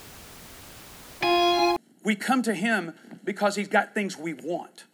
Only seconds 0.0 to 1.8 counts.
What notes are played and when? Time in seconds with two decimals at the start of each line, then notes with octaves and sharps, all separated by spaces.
1.23 F4 G#5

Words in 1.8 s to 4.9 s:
we come to him because he's got things we want.